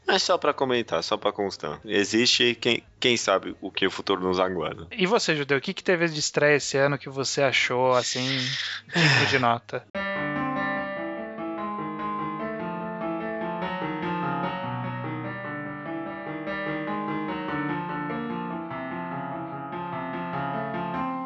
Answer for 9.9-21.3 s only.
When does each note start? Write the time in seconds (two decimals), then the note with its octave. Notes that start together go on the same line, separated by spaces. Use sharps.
9.95 G3
10.16 D3
10.36 C4
10.56 G3
10.77 G3
10.97 E3
11.17 A3
11.38 E3
11.58 G#3
11.78 D#3
11.99 G#3
12.19 D#3
12.39 A3
12.59 F3
12.80 A3
13.01 E3
13.20 A3
13.41 F3
13.62 F#3
13.82 D#3
14.02 F3
14.23 C#3
14.43 F#3
14.63 B2
14.84 F#3
15.04 D#3
15.24 G3
15.44 D3
15.65 G3
15.85 E3
16.06 G3
16.26 D#3
16.47 G3
16.66 D#3
16.87 G#3
17.08 D#3
17.28 F#3
17.48 D3
17.69 F3
17.89 D3
18.10 A#3
18.30 F3
18.50 E3
18.71 C3
18.91 F3
19.11 C#3
19.31 E3
19.52 C#3
19.72 F3
19.93 C3
20.13 F3
20.33 C#3
20.53 A3
20.74 F3
20.94 C4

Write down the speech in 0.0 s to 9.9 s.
É só pra comentar, só pra constar. Existe, quem, quem sabe o que o futuro nos aguarda. E você, Judeu, o que, que teve de estreia esse ano que você achou, assim, digno de nota?